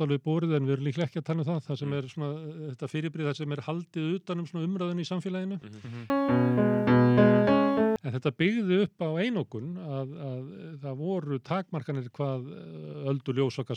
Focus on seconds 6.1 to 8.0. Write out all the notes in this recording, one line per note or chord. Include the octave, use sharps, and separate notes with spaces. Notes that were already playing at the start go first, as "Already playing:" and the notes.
Already playing: C#4
B2
G#3
B2
G#3
C#4
A3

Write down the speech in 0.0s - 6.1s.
alveg bórið en við erum líklega ekki að tala um það, það sem Mm. er svona, þetta fyrirbrið, það sem er haldið utanum svona umræðinu í samfélaginu, Mhm.